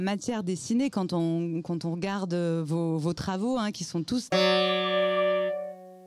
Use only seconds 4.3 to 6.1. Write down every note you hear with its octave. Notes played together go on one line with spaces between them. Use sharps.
F#3 D5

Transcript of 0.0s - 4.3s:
matière dessinée, quand on, quand on regarde euh, vos, vos travaux, hein, qui sont tous